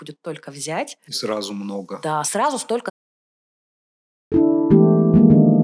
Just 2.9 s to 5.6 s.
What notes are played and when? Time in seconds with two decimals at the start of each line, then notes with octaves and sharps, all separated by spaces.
4.32 D4 E4 A4
4.70 E3 G#3 A3 B3 G4
5.14 F3 G#3 A#3
5.30 D#3 D4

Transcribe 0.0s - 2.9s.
будет только взять. И сразу много. Да, сразу столько,